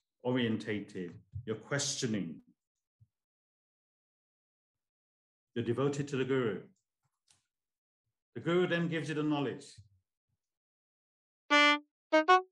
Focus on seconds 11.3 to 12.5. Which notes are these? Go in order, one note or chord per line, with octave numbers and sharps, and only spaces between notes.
D4
D#4
F#4